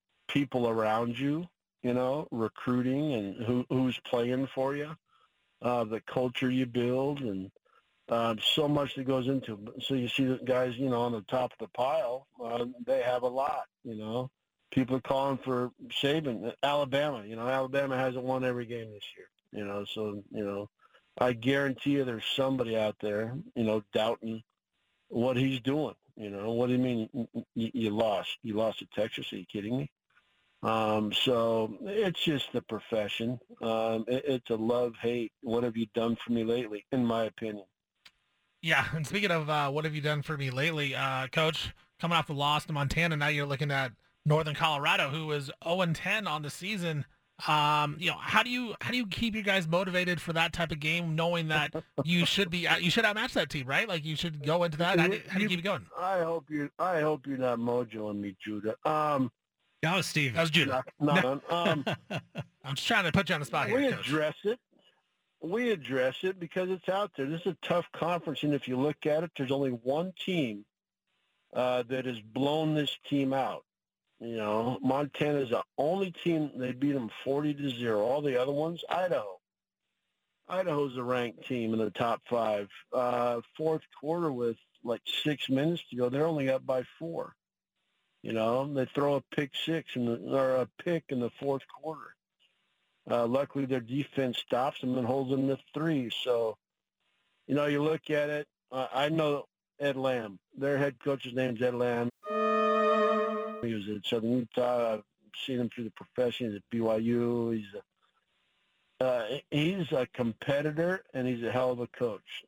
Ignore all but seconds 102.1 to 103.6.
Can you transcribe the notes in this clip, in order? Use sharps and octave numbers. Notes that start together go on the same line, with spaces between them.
A3 D#5